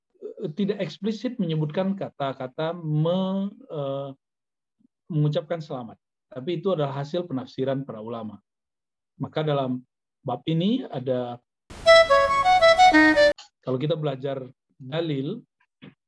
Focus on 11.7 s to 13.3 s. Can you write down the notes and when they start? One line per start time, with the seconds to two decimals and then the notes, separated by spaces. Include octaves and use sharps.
11.86 E5
12.09 C#5
12.29 C#6
12.44 F#5
12.61 E5
12.78 F#5
12.93 D#4
13.15 D5